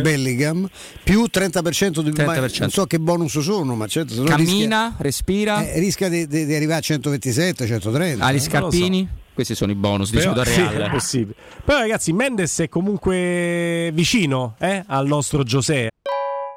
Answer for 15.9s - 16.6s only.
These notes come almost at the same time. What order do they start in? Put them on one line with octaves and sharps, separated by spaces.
C#5 B5 G#5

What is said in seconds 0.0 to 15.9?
Bellingham, più 30% di 30%. ma non so che bonus sono, ma certo, Cammina, respira. rischia, eh, rischia di, di- di arrivare a 127, 130. Ali eh. Scarpini. Questi sono i bonus di Però, Ciudad sì, Real. è possibile. Però ragazzi, Mendes è comunque vicino eh, al nostro José.